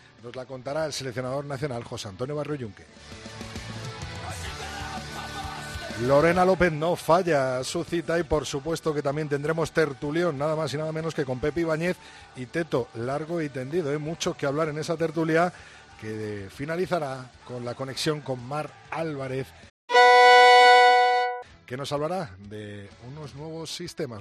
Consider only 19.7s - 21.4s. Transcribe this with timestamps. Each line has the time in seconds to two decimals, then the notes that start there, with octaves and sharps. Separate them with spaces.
19.91 B4 F#5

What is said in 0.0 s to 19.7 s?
nos la contará el seleccionador nacional José Antonio Barrio Junque. Lorena López no falla su cita y por supuesto que también tendremos tertulión, nada más y nada menos que con Pepe Ibáñez y Teto, largo y tendido. Hay ¿eh? mucho que hablar en esa tertulia que finalizará con la conexión con Mar Álvarez